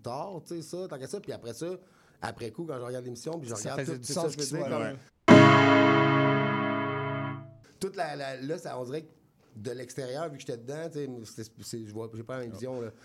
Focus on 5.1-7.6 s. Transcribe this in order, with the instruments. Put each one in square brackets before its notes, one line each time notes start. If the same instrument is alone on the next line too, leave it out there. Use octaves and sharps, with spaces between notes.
[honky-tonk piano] A2 C#3 G#3